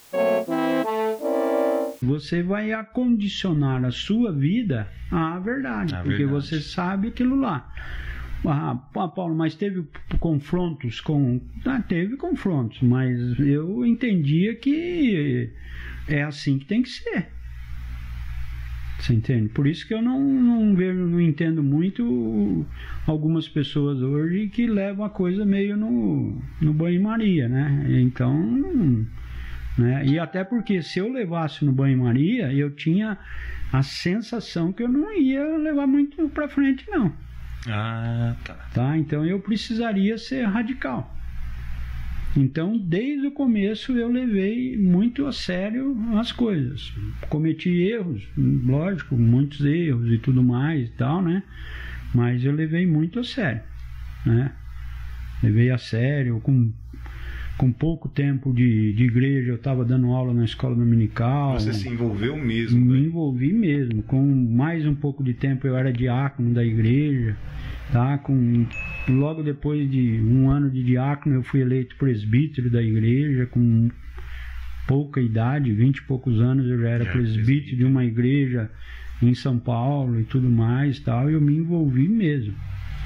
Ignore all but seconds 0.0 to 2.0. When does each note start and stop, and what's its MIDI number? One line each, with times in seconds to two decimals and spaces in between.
0.13 0.39 47
0.13 0.39 54
0.13 0.39 57
0.13 0.39 58
0.13 0.39 60
0.13 0.39 73
0.48 0.80 52
0.48 0.80 60
0.48 0.80 64
0.84 1.12 57
1.21 1.90 60
1.21 1.90 61
1.21 1.90 64
1.21 1.90 70
1.21 1.90 74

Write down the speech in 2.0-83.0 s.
Você vai acondicionar a sua vida à verdade, a porque verdade. você sabe aquilo lá. Ah, Paulo, mas teve confrontos com. Ah, teve confrontos, mas eu entendia que é assim que tem que ser. Você entende? Por isso que eu não, não vejo, não entendo muito algumas pessoas hoje que levam a coisa meio no, no banho-maria, né? Então. Né? E até porque se eu levasse no banho-maria, eu tinha a sensação que eu não ia levar muito para frente, não. Ah, tá. tá. Então eu precisaria ser radical. Então, desde o começo eu levei muito a sério as coisas. Cometi erros, lógico, muitos erros e tudo mais e tal, né? Mas eu levei muito a sério, né? Levei a sério, com com pouco tempo de, de igreja, eu estava dando aula na escola dominical. Você se envolveu mesmo? Me né? envolvi mesmo. Com mais um pouco de tempo eu era diácono da igreja. Tá? Com, logo depois de um ano de diácono eu fui eleito presbítero da igreja com pouca idade, vinte e poucos anos eu já era presbítero de uma igreja em São Paulo e tudo mais tal, e eu me envolvi mesmo.